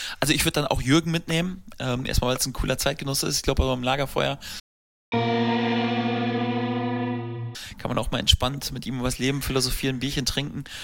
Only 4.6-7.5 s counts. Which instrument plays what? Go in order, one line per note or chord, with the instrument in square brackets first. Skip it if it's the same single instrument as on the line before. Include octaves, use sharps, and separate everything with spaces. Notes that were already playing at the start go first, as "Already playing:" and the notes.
[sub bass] A#2 [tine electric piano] A#3 [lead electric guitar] B3 A#4